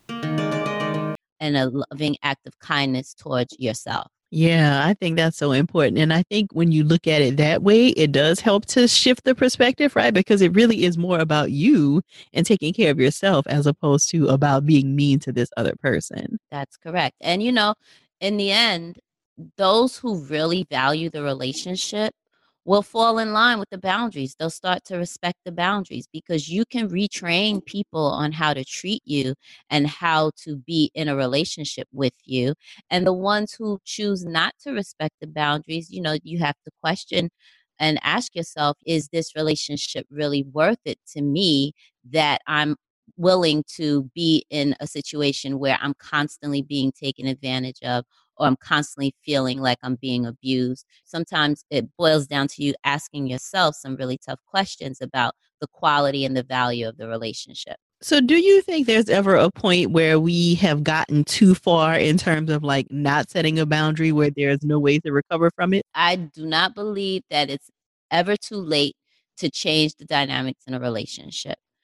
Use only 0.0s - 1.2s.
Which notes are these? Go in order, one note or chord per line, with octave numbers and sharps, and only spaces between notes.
A#3
D#3
G#3 D5
G#3 D5
G#3 D#5
D#3 D5
D#3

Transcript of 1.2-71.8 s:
and a loving act of kindness towards yourself. Yeah, I think that's so important. And I think when you look at it that way, it does help to shift the perspective, right? Because it really is more about you and taking care of yourself as opposed to about being mean to this other person. That's correct. And, you know, in the end, those who really value the relationship will fall in line with the boundaries. They'll start to respect the boundaries because you can retrain people on how to treat you and how to be in a relationship with you. And the ones who choose not to respect the boundaries, you know, you have to question and ask yourself is this relationship really worth it to me that I'm willing to be in a situation where I'm constantly being taken advantage of or I'm constantly feeling like I'm being abused. Sometimes it boils down to you asking yourself some really tough questions about the quality and the value of the relationship. So, do you think there's ever a point where we have gotten too far in terms of like not setting a boundary where there's no way to recover from it? I do not believe that it's ever too late to change the dynamics in a relationship.